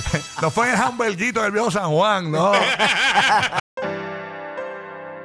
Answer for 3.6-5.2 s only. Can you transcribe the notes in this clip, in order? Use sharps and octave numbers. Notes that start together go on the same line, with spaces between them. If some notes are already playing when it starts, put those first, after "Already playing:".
C5
G2 E3 G3 D5
C5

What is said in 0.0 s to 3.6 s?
no fue en el hamburguito del viejo San Juan, no.